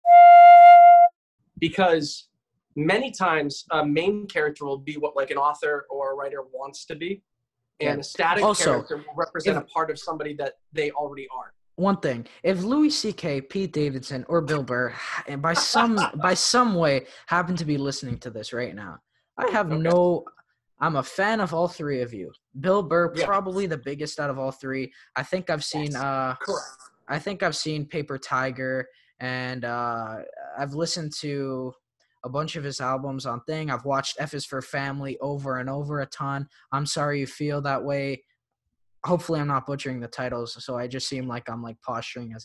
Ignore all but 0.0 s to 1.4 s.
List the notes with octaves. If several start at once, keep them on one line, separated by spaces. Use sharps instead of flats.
F5